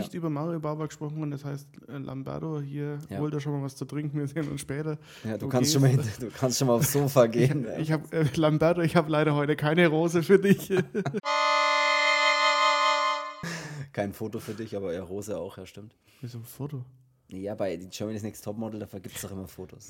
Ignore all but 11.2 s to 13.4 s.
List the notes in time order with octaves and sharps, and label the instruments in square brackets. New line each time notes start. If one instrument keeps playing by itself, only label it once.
[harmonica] D4 D#5 C6